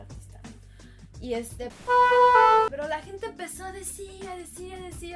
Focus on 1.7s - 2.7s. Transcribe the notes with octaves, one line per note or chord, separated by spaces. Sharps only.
B4
B4
A4